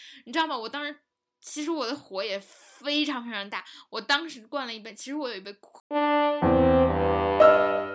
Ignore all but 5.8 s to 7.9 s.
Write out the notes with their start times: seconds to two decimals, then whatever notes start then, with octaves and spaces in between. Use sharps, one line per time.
5.92 D4
6.42 E2 C4
6.87 G2
7.40 D#5 E6 F6